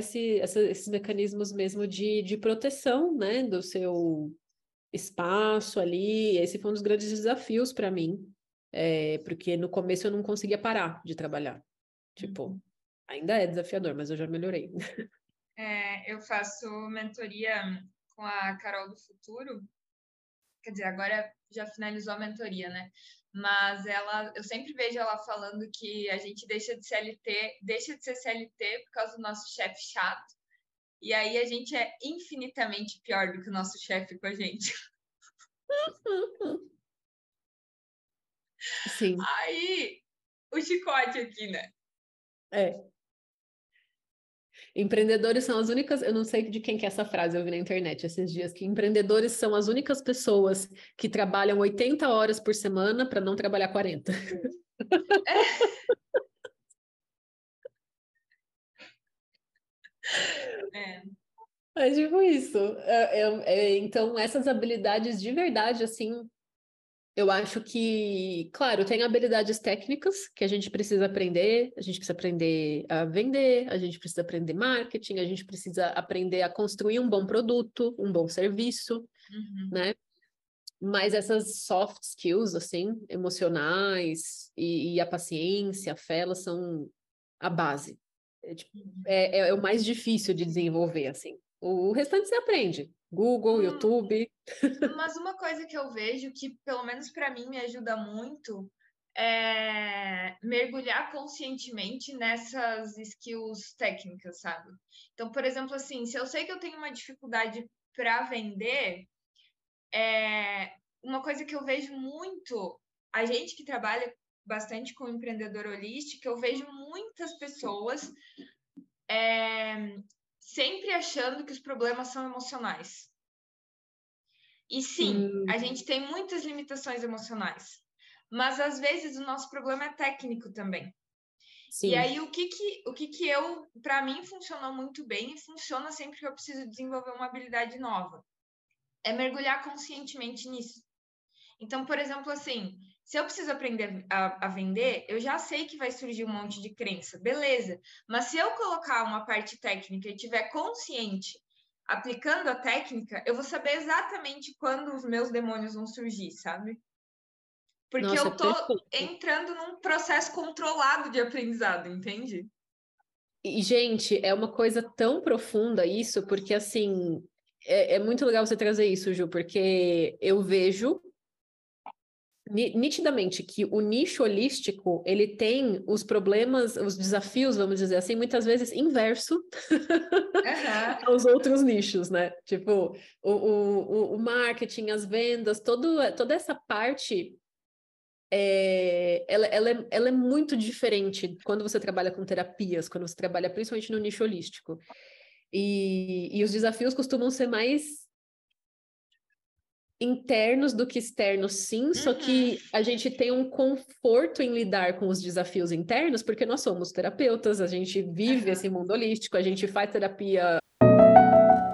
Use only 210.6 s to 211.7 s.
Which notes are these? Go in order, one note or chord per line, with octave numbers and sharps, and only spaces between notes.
B2 F#3 A3 C#4 D#5
E5
F#5
E5
F#5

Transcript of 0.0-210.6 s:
esse, essa, esses mecanismos mesmo de, de proteção, né, do seu espaço ali. Esse foi um dos grandes desafios para mim, é, porque no começo eu não conseguia parar de trabalhar. Tipo, uhum. ainda é desafiador, mas eu já melhorei. É, eu faço mentoria com a Carol do Futuro. Quer dizer, agora já finalizou a mentoria, né? Mas ela, eu sempre vejo ela falando que a gente deixa de CLT, deixa de ser CLT por causa do nosso chefe chato. E aí a gente é infinitamente pior do que o nosso chefe com a gente. Sim. Aí, o chicote aqui, né? É. Empreendedores são as únicas, eu não sei de quem que é essa frase, eu vi na internet esses dias, que empreendedores são as únicas pessoas que trabalham 80 horas por semana para não trabalhar 40. É. É tipo isso. É, é, é, então, essas habilidades de verdade, assim, eu acho que, claro, tem habilidades técnicas que a gente precisa aprender, a gente precisa aprender a vender, a gente precisa aprender marketing, a gente precisa aprender a construir um bom produto, um bom serviço, uhum. né? Mas essas soft skills, assim, emocionais e, e a paciência, a fé, elas são a base. É, tipo, uhum. é, é, é o mais difícil de desenvolver, assim. O restante você aprende. Google, hum, YouTube. Mas uma coisa que eu vejo que, pelo menos para mim, me ajuda muito é mergulhar conscientemente nessas skills técnicas, sabe? Então, por exemplo, assim, se eu sei que eu tenho uma dificuldade para vender, é uma coisa que eu vejo muito, a gente que trabalha bastante com empreendedor holístico, eu vejo muitas pessoas é, sempre achando que os problemas são emocionais. E sim, hum. a gente tem muitas limitações emocionais, mas às vezes o nosso problema é técnico também. Sim. E aí o que que o que que eu para mim funcionou muito bem e funciona sempre que eu preciso desenvolver uma habilidade nova é mergulhar conscientemente nisso. Então, por exemplo, assim, se eu preciso aprender a, a, vender, eu já sei que vai surgir um monte de crença, beleza. Mas se eu colocar uma parte técnica e tiver consciente aplicando a técnica, eu vou saber exatamente quando os meus demônios vão surgir, sabe? Porque Nossa, eu tô perfeito. entrando num processo controlado de aprendizado, entende? E, gente, é uma coisa tão profunda isso, porque assim, é, é muito legal você trazer isso, Ju, porque eu vejo nitidamente que o nicho holístico ele tem os problemas, os desafios, vamos dizer assim, muitas vezes inverso uhum. aos outros nichos, né? Tipo, o, o, o marketing, as vendas, todo, toda essa parte é, ela, ela, é, ela é muito diferente quando você trabalha com terapias, quando você trabalha principalmente no nicho holístico. E, e os desafios costumam ser mais internos do que externos, sim, uhum. só que a gente tem um conforto em lidar com os desafios internos, porque nós somos terapeutas, a gente vive uhum. esse mundo holístico, a gente faz terapia